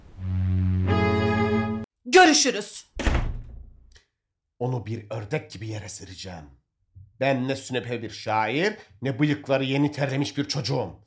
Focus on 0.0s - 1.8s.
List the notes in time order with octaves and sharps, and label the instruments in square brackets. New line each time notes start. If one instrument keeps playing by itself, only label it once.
[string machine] F#2
[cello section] A2 G#4